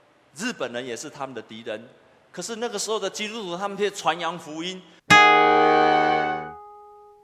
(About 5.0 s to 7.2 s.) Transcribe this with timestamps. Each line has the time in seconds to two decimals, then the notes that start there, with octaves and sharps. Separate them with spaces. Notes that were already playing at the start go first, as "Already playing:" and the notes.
5.10 D#2 D#3 G#4 F#5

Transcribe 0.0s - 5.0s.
日本人也是他们的敌人，可是那个时候的基督徒他们却传扬福音，